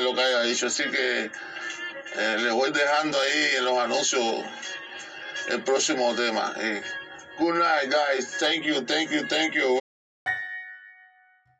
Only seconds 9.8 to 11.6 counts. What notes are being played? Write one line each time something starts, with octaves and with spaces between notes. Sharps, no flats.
F#5 A6 A#6